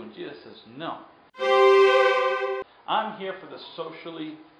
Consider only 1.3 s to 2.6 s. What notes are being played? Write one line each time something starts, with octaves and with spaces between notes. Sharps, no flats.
G4 C5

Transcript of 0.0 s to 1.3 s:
And Jesus says, no.